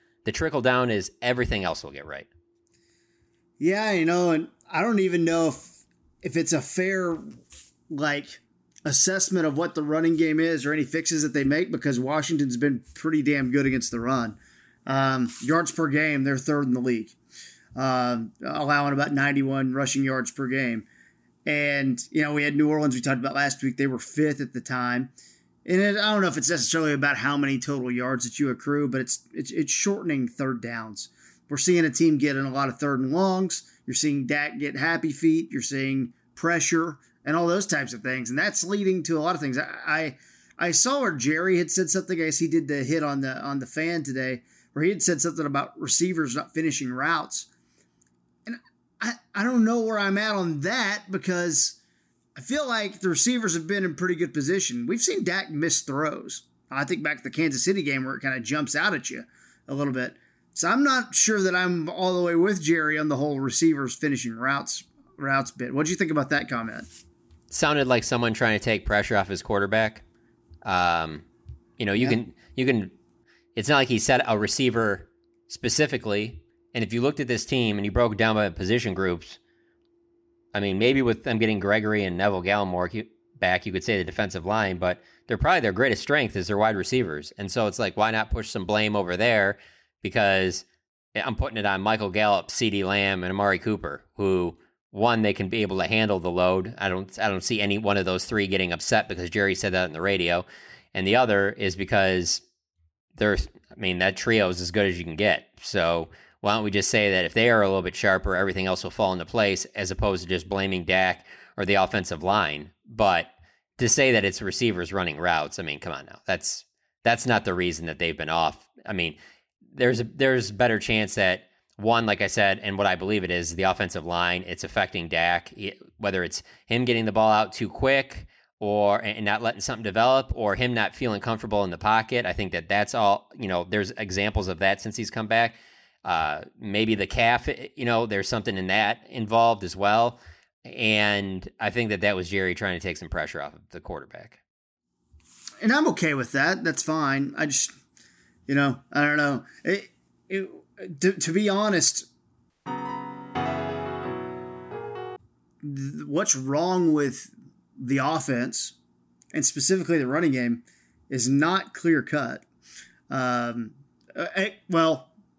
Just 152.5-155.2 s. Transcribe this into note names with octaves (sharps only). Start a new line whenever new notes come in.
C#3 F#3 B3 A#5
A#5
B5
A#5
F#2 C#3 E3 B3 F#5
E5
G#4
G#4
F#4
B2 F#3 B3 E4
A#2 A#3 G#4
G#4
F#4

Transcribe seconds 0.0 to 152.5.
the trickle down is everything else will get right. Yeah, you know, and I don't even know if if it's a fair like assessment of what the running game is or any fixes that they make because Washington's been pretty damn good against the run. Um, yards per game, they're third in the league, uh, allowing about 91 rushing yards per game. And, you know, we had New Orleans, we talked about last week. They were fifth at the time. And it, I don't know if it's necessarily about how many total yards that you accrue, but it's, it's, it's shortening third downs. We're seeing a team getting a lot of third and longs. You're seeing Dak get happy feet. You're seeing pressure and all those types of things. And that's leading to a lot of things. I, I, I saw where Jerry had said something. I guess he did the hit on the on the fan today, where he had said something about receivers not finishing routes. I, I don't know where I'm at on that because I feel like the receivers have been in pretty good position. We've seen Dak miss throws. I think back to the Kansas City game where it kind of jumps out at you a little bit. So I'm not sure that I'm all the way with Jerry on the whole receivers finishing routes routes bit. What do you think about that comment? Sounded like someone trying to take pressure off his quarterback. Um, you know, you yeah. can you can. It's not like he said a receiver specifically. And if you looked at this team and you broke down by position groups, I mean, maybe with them getting Gregory and Neville Gallimore back, you could say the defensive line, but they're probably their greatest strength is their wide receivers. And so it's like, why not push some blame over there? Because I'm putting it on Michael Gallup, CeeDee Lamb, and Amari Cooper, who one they can be able to handle the load. I don't I don't see any one of those three getting upset because Jerry said that in the radio, and the other is because they're I mean that trio is as good as you can get. So why don't we just say that if they are a little bit sharper, everything else will fall into place as opposed to just blaming Dak or the offensive line. But to say that it's receivers running routes, I mean, come on now. That's that's not the reason that they've been off. I mean, there's a there's better chance that one, like I said, and what I believe it is, the offensive line. It's affecting Dak, whether it's him getting the ball out too quick or and not letting something develop or him not feeling comfortable in the pocket. I think that that's all, you know, there's examples of that since he's come back. Uh, maybe the calf, you know, there's something in that involved as well. And I think that that was Jerry trying to take some pressure off of the quarterback. And I'm okay with that. That's fine. I just, you know, I don't know. It, it, to, to be honest,